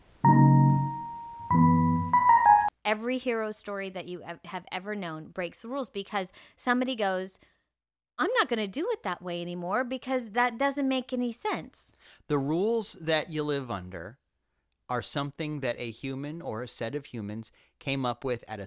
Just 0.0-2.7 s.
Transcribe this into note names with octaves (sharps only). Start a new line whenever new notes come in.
C#3 F#3 A#3 D#4 A#5
F#2 E3 B3 B5
B5
A#5
G#5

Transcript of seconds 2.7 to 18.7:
Every hero story that you have ever known breaks the rules because somebody goes, I'm not going to do it that way anymore because that doesn't make any sense. The rules that you live under are something that a human or a set of humans came up with at a